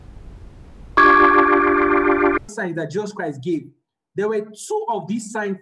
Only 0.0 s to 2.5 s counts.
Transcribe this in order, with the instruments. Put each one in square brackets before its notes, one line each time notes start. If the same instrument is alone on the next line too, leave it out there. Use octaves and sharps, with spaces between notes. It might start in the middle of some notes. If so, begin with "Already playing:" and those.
[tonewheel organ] D4 F4 G4 [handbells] C#6 D6 G#6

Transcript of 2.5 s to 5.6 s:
signs that Jesus Christ gave, there were two of these signs